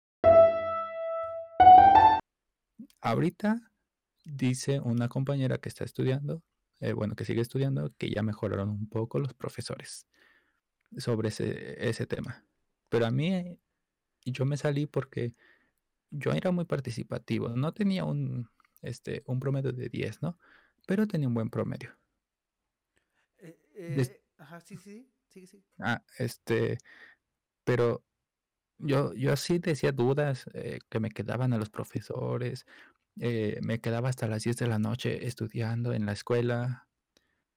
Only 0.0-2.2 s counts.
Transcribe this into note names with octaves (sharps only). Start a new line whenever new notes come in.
E5
F#5
G5
A5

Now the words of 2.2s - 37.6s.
Ahorita dice una compañera que está estudiando eh, bueno, que sigue estudiando, que ya mejoraron un poco los profesores sobre ese, tema. Pero a mí, yo me salí porque yo era muy participativo. No tenía un, este, un promedio de 10, ¿no? Pero tenía un buen promedio. Eh, eh, ajá, sí, sí, sí, sí. Ah, este, pero yo, yo así decía dudas que me quedaban a los profesores, eh, me quedaba hasta las 10 de la noche estudiando en la escuela.